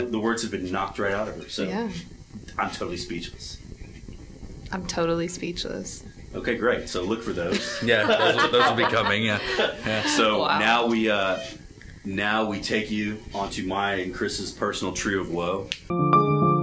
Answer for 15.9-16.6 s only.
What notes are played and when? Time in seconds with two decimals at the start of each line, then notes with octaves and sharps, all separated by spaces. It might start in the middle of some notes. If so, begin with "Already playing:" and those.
Already playing: F3 D6
15.99 D3
16.13 G#3 D6
16.28 D3
16.42 F3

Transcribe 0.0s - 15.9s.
The, the words have been knocked right out of her, so Yeah. I'm totally speechless. I'm totally speechless. Okay, great. So look for those. Yeah. Those, will- those will be coming. Yeah. Yeah. So Wow. now we uh, now we take you onto my and Chris's personal tree of woe.